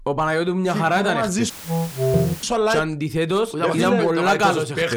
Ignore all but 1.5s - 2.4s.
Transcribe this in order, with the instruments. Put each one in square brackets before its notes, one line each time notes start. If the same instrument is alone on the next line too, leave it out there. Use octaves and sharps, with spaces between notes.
[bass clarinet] E3
C3
[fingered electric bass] F2 D#3 F3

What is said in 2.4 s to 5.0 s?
σου, αλλά- Και αντιθέτως Ήταν ήταν φίλε, πολλά ήταν καλός καλύτερος χτες.